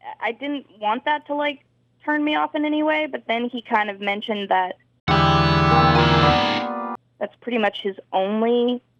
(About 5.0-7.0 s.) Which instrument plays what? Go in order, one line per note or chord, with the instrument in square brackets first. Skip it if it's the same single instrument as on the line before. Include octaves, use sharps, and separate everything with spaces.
[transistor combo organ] E2 D3 E3 [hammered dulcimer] G#3 G4 G#4 [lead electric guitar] F#5 B5
[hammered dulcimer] A#3 [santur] C4
[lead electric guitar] C#4 D#4 [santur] F4 A#4
[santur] B3 B5 [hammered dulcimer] D5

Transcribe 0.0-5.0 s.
I didn't want that to like turn me off in any way. But then he kind of mentioned that